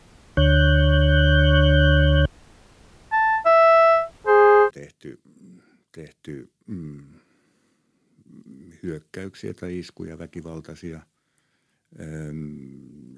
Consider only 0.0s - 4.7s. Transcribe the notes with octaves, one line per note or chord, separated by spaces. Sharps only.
D2 D3 C#5 F#6 G6
A5
E5
G#4 C5